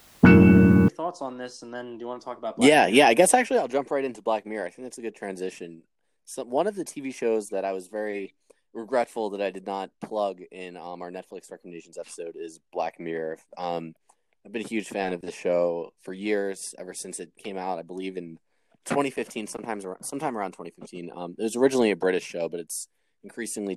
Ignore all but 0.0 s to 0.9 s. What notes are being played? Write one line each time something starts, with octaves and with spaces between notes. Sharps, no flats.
E1 F#2 A2 F#6 C#7 E7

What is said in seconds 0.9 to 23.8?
thoughts on this? And then, do you want to talk about? Black yeah, Mirror? yeah. I guess actually, I'll jump right into Black Mirror. I think that's a good transition. So, one of the TV shows that I was very regretful that I did not plug in um, our Netflix recommendations episode is Black Mirror. Um, I've been a huge fan of the show for years, ever since it came out. I believe in 2015, sometimes around, sometime around 2015. Um, it was originally a British show, but it's increasingly